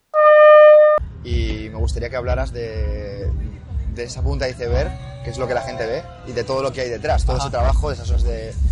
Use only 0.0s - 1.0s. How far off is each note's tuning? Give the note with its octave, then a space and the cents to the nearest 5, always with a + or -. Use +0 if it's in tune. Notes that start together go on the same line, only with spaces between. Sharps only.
D#5 -45